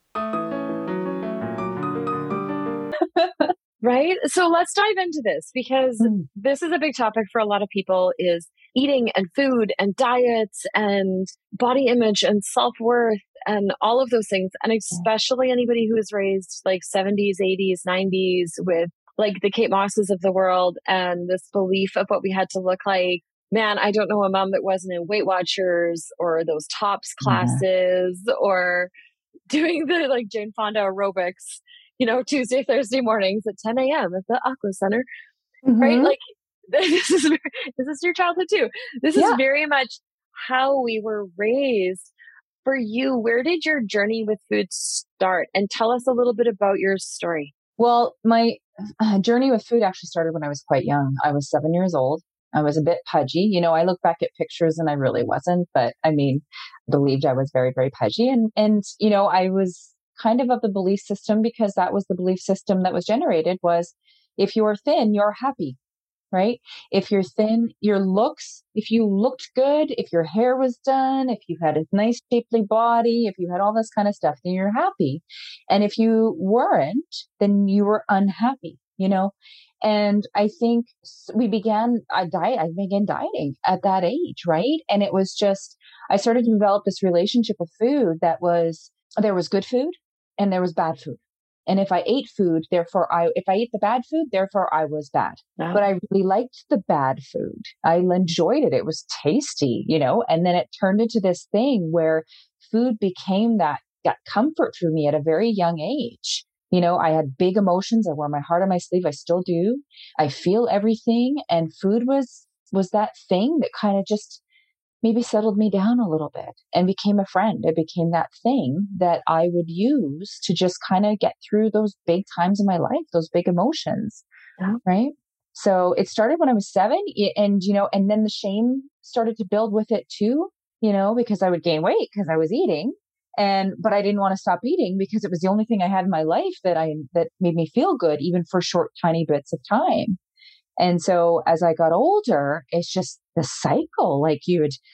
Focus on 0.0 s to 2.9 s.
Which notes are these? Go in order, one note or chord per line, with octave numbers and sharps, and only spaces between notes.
A3 D#6
E3 D#6
C#4
E3
F#3
C#4
A3
A#2
F#3 D6
D3
D#6
A#3
D#6
D3
G3 D6
D4
A#3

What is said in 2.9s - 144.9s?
right? So let's dive into this because mm. this is a big topic for a lot of people is eating and food and diets and body image and self-worth and all of those things. And especially anybody who is raised like 70s, 80s, 90s with like the Kate Mosses of the world and this belief of what we had to look like man, I don't know a mom that wasn't in Weight Watchers or those TOPS classes yeah. or doing the like Jane Fonda aerobics, you know, Tuesday, Thursday mornings at 10 a.m. at the Aqua Center, mm-hmm. right? Like this is, this is your childhood too. This yeah. is very much how we were raised. For you, where did your journey with food start? And tell us a little bit about your story. Well, my uh, journey with food actually started when I was quite young. I was seven years old I was a bit pudgy. You know, I look back at pictures and I really wasn't, but I mean, believed I was very, very pudgy. And, and, you know, I was kind of of the belief system because that was the belief system that was generated was if you're thin, you're happy, right? If you're thin, your looks, if you looked good, if your hair was done, if you had a nice shapely body, if you had all this kind of stuff, then you're happy. And if you weren't, then you were unhappy, you know? And I think we began a diet. I began dieting at that age, right? And it was just, I started to develop this relationship with food that was, there was good food and there was bad food. And if I ate food, therefore I, if I ate the bad food, therefore I was bad. Wow. But I really liked the bad food. I enjoyed it. It was tasty, you know, and then it turned into this thing where food became that, that comfort for me at a very young age. You know, I had big emotions. I wore my heart on my sleeve. I still do. I feel everything. And food was, was that thing that kind of just maybe settled me down a little bit and became a friend. It became that thing that I would use to just kind of get through those big times in my life, those big emotions. Yeah. Right. So it started when I was seven and, you know, and then the shame started to build with it too, you know, because I would gain weight because I was eating and but i didn't want to stop eating because it was the only thing i had in my life that i that made me feel good even for short tiny bits of time. And so as i got older it's just the cycle like you would